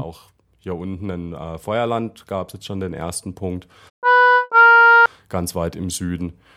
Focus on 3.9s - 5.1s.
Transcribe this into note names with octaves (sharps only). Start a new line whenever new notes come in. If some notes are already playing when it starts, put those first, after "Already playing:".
B4
A#4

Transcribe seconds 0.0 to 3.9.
Und auch hier unten in äh, Feuerland gab es jetzt schon den ersten Punkt,